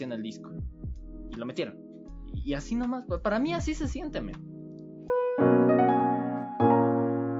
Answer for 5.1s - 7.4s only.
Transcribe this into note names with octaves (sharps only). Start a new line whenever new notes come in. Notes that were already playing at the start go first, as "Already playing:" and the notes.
Already playing: B4
B2 F#3 A#3 C#4
D#5
F#5
G#5
G#5
A#2 A#3 C#4 G#5
A#5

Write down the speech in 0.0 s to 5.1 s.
en el disco. Y lo metieron. Y así nomás. Para mí así se siente, men.